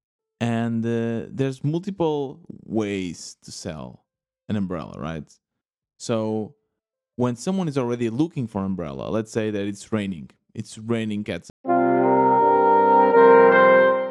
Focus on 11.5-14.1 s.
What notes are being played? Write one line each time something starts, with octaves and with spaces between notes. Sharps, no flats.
C3 G3 C4 F4
A#4
G2 G3 C4
F2 C3 G3 C4 A#4
C5